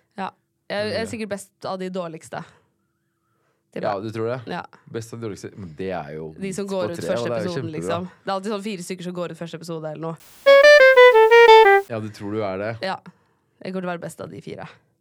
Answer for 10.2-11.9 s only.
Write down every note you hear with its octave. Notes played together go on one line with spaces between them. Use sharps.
C#5
D5
C5
B4
A4
A#4
A4
G4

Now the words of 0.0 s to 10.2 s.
ja. Jeg, jeg er sikkert best av de dårligste. Ja, du tror det? Ja. Best de dårligste Men det er jo De som går ut tre, første og det episoden, liksom. Det er alltid sånn fire stykker som går ut første episode, eller noe.